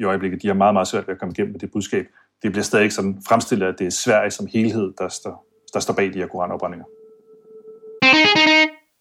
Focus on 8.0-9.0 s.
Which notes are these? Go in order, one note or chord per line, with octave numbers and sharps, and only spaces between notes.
C4
D#4
G#4
D#4
D#4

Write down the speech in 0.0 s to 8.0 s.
i øjeblikket. De har meget, meget svært ved at komme igennem med det budskab. Det bliver stadig ikke sådan fremstillet, at det er Sverige som helhed, der står, der står bag de her koranopbrændinger.